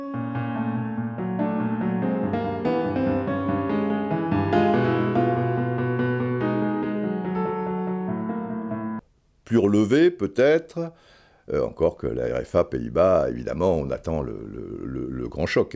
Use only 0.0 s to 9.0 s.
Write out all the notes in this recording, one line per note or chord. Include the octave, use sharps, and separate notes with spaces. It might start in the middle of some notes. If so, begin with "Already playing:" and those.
Already playing: C#4
A#2
A#2
A3
A#2
A#2
F#3
A3 D4
A#2
F#3
G#3 C4
G2
A#3
G2
E3 B3
G2
C4
G2
G2 C#4
G2
G#3
G#3
E3
G2
G#3 F4
B2
E4
G#3
B2 F4
B2
B2
B2
B2
B2
G#3 D#4
G#3
G#3
F#3
F#3
A4
F#3
F#3
F#3
A2
A#3
A2
A2